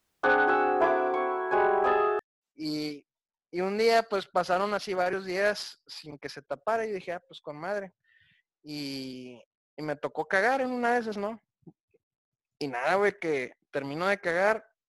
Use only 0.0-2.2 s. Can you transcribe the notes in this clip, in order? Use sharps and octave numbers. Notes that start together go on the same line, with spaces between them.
C4 D4 G#4 F#5
F#4 G#5 E6
A3 E4 A#5 D6
C#6
G3 G#3 F#4 G#5
G#4 D#5 E5 A5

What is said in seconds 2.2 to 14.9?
Y, y un día, pues pasaron así varios días sin que se tapara y dije, ah, pues con madre. Y, y me tocó cagar en una de esas, ¿no? Y nada, güey, que terminó de cagar,